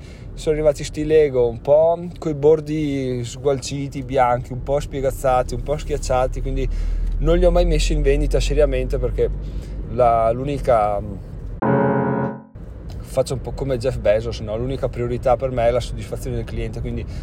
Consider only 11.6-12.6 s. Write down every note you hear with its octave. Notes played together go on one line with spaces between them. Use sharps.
F1 F#2 C#3